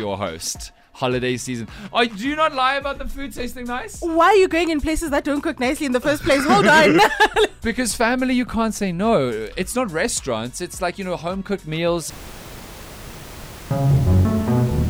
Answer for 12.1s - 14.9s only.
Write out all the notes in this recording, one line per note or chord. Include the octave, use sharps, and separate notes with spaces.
C#3
E1
F#2
A3
B2
D#1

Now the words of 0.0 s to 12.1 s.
your host. Holiday season. Oh, do you not lie about the food tasting nice? Why are you going in places that don't cook nicely in the first place? Hold on. Because family, you can't say no. It's not restaurants. It's like, you know, home cooked meals